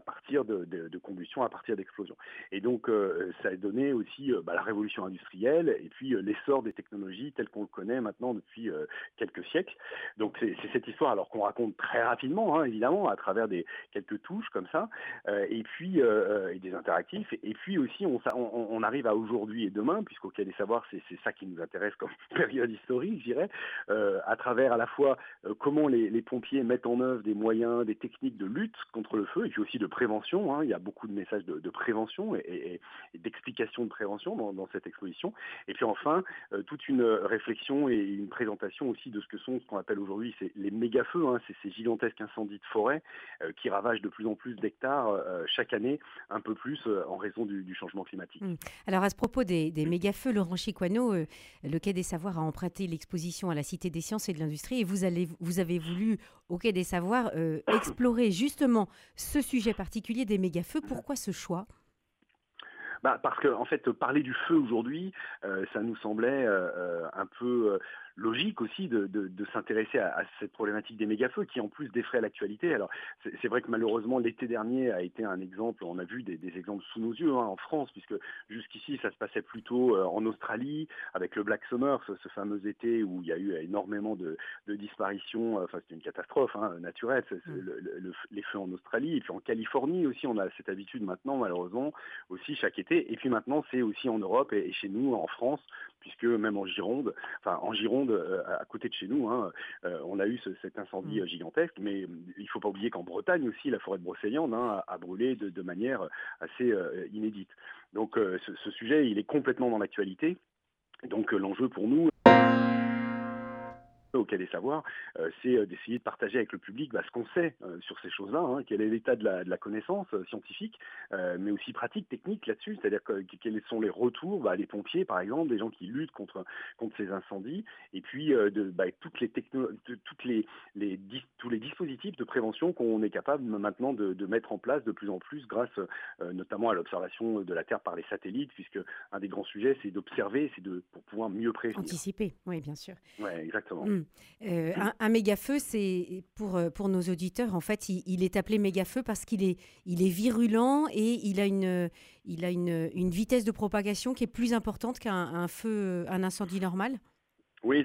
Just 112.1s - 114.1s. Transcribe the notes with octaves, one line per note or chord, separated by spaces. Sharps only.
A#2 A#3 C4 A#5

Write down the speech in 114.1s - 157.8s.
au des Savoirs, euh, c'est euh, d'essayer de partager avec le public bah, ce qu'on sait sur ces choses-là, hein, quel est l'état de la, connaissance scientifique, mais aussi pratique, technique là-dessus, c'est-à-dire quels sont les retours bah, des pompiers, par exemple, des gens qui luttent contre, contre ces incendies, et puis de bah, toutes les toutes les, les tous les dispositifs de prévention qu'on est capable maintenant de, mettre en place de plus en plus grâce notamment à l'observation de la Terre par les satellites, puisque un des grands sujets, c'est d'observer, c'est de pour pouvoir mieux prévenir. Anticiper, oui, bien sûr. Oui, exactement. Hmm. Euh, un, méga-feu, c'est pour, euh, pour nos auditeurs, en fait, il, est appelé méga-feu parce qu'il est, il est virulent et il a, une, il a une, une vitesse de propagation qui est plus importante qu'un feu, un incendie normal oui,